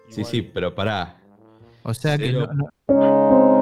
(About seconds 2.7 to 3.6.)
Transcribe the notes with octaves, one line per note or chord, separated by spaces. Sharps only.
C#3 G#3 C#4 D#4
C4